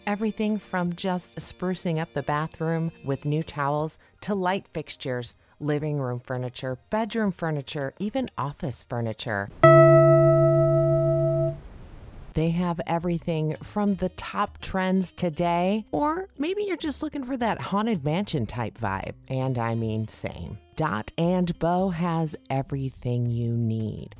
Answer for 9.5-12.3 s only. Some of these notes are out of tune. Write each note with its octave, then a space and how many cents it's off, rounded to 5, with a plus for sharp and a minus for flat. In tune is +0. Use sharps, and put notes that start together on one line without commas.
D3 -35 F4 -35 E5 -20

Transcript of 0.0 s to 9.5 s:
Everything from just sprucing up the bathroom with new towels to light fixtures, living room furniture, bedroom furniture, even office furniture.